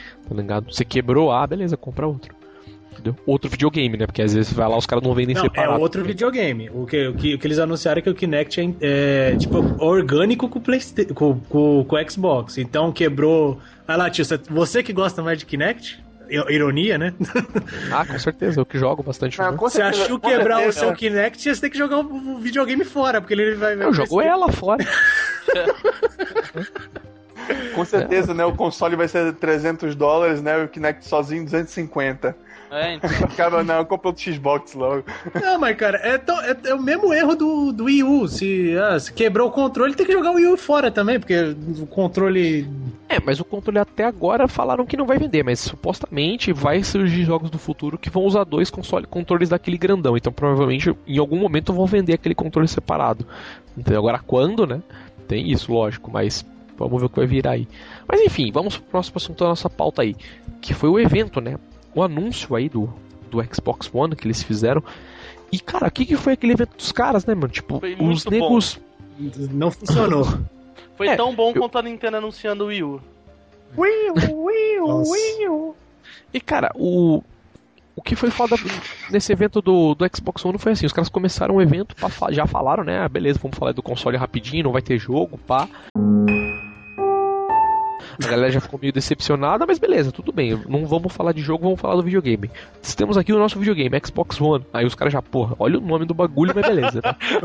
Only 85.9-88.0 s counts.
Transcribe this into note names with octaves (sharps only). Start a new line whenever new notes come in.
G#2
D#7
G4
A5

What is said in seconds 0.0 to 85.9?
Tá ligado? Você quebrou A, beleza, compra outro. Entendeu? Outro videogame, né? Porque às vezes vai lá, os caras não vendem Não, é separado. outro videogame. O que, o, que, o que eles anunciaram é que o Kinect é, é, tipo orgânico com o, Playsta- com, com, com o Xbox. Então quebrou. Vai lá, tio, você- que gosta mais de Kinect? I- Ironia, né? Ah, com certeza, eu que jogo bastante. Com Você achou quebrar o certeza, seu né? Kinect, você tem que jogar o, o videogame fora, porque ele vai. vai Eu jogo ela fora. Com certeza, né? O console vai ser 300 dólares, né? O Kinect sozinho 250. é, então. Acaba, não, compra outro Xbox logo. Não, mas cara, é, tão- é- é o mesmo erro do, do Wii U. Se, ah, se quebrou o controle, tem que jogar o Wii U fora também, porque o controle. É, mas o controle até agora falaram que não vai vender, mas supostamente vai surgir jogos do futuro que vão usar dois console, controles daquele grandão. Então provavelmente em algum momento vão vender aquele controle separado. Então agora quando, né? Tem isso, lógico, mas vamos ver o que vai virar aí. Mas enfim, vamos pro próximo assunto da nossa pauta aí, que foi o evento, né? O anúncio aí do, do Xbox One que eles fizeram. E cara, o que, que foi aquele evento dos caras, né, mano? Tipo, Foi os negros. Não funcionou. Foi É, tão bom eu- quanto a Nintendo anunciando o Wii U. Nossa. E cara, o. O que foi foda nesse evento do, do Xbox One foi assim, os caras começaram o evento, já falaram, né? ah, Beleza, vamos falar do console rapidinho, não vai ter jogo, pá.